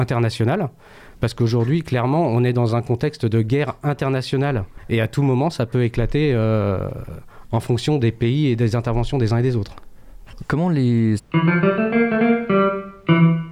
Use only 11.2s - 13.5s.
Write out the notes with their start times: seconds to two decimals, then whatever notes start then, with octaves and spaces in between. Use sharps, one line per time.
11.34 E3
11.48 F3
11.63 G3
11.78 A3
11.92 A#3
12.11 A3
12.21 A#3
12.50 G3
13.09 E3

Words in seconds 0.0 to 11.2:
international. Parce qu'aujourd'hui, clairement, on est dans un contexte de guerre internationale. Et à tout moment, ça peut éclater euh, en fonction des pays et des interventions des uns et des autres. Comment les